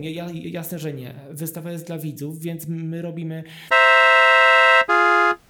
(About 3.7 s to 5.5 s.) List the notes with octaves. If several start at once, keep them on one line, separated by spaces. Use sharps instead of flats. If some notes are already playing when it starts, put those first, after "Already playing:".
C5 E5 A#5
F4 G#4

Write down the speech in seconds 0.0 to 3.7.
Ja, jasne, że nie. Wystawa jest dla widzów, więc my robimy